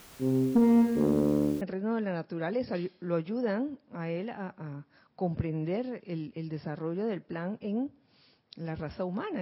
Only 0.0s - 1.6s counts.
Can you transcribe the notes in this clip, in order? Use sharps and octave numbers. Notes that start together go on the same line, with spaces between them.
C3
A#3
D2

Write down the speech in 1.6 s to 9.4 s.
el reino de la naturaleza lo ayudan a él a, comprender el, el, desarrollo del plan en la raza humana,